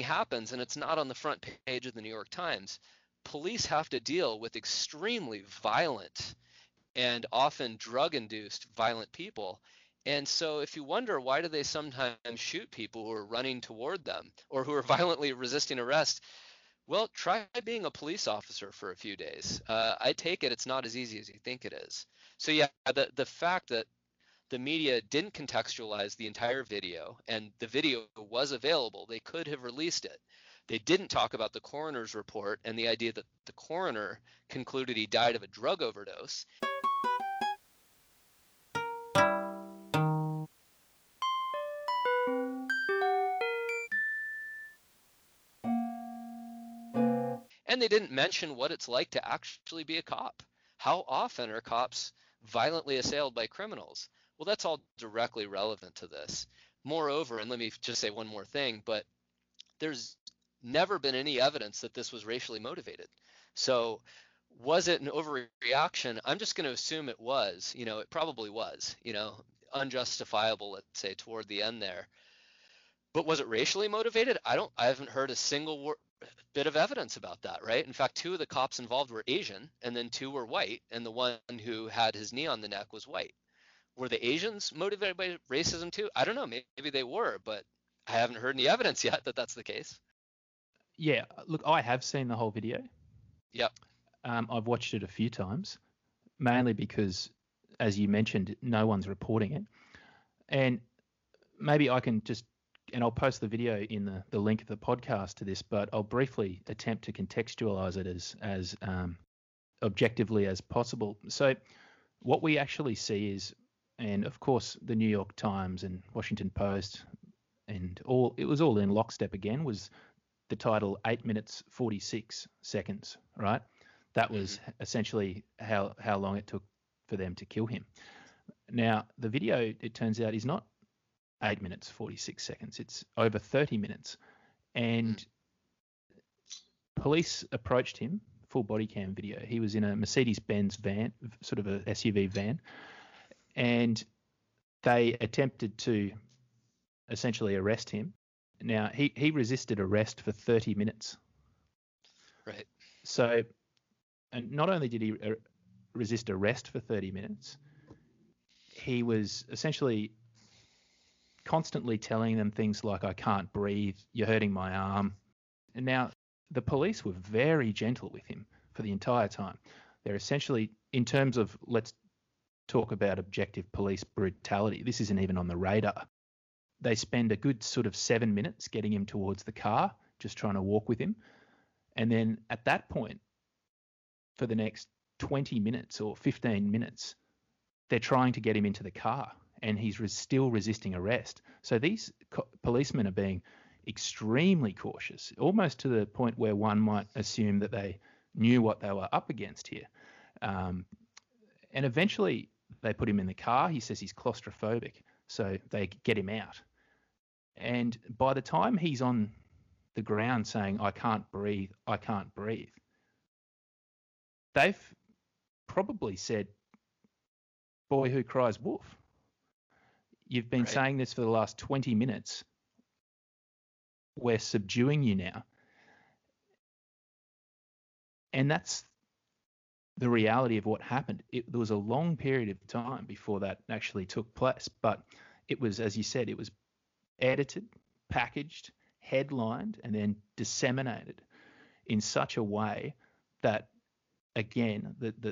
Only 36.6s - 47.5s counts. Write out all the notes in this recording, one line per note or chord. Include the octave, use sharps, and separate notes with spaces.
C#5
C#6
B4
G5
G#5
A#4
G3 E4
D#3
C6
D5
B5
B4
C4
G6
G4
F#5
A#4
D7
A6
A#3 F#5
C3 A#3 C4 B4 G#5